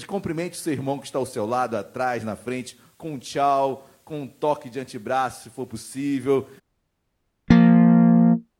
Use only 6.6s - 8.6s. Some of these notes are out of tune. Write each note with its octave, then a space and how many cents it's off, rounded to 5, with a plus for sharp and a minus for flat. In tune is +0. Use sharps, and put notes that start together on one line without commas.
F3 -10 A#3 -10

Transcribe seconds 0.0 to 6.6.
Cumprimente o seu irmão que está ao seu lado, atrás, na frente, com um tchau, com um toque de antebraço, se for possível.